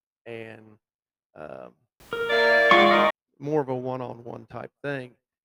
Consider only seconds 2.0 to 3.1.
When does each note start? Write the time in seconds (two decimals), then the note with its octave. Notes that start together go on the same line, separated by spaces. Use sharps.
2.13 A#4
2.30 A#3 E4 D5
2.71 D#3 G#3 F4 F#4 D5 C#6
2.91 D#4 A#4 D#5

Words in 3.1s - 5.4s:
more of a one-on-one type thing.